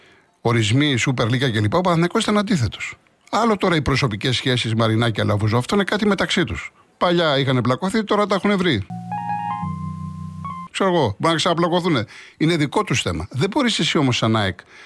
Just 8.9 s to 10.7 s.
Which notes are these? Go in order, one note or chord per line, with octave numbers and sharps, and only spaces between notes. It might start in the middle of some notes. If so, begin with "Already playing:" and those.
Already playing: A#2 F3 F#5
G#5
A#5
G#5
A#5
C6
F#2 D#3 F#3
C#6
F3 C6